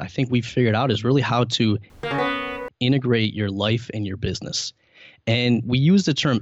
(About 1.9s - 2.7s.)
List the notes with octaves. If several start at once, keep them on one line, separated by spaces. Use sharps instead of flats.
A#3
C#3
B3